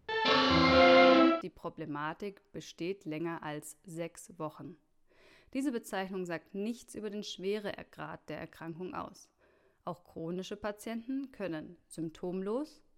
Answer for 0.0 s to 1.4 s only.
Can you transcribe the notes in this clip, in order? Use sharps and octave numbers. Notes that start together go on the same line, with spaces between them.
A4
C4 C#5
E2 C6
F4 C5
E4